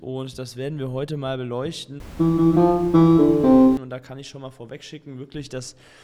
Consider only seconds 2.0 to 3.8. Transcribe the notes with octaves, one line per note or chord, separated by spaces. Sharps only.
E3
E3
E3
F3
E3
D3
C3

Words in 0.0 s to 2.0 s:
Und das werden wir heute mal beleuchten.